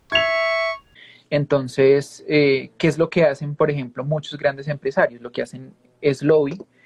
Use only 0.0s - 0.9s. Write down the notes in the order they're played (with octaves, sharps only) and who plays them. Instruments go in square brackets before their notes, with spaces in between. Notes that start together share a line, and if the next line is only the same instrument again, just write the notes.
[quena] E5 [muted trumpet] C#6 [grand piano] G#6 F7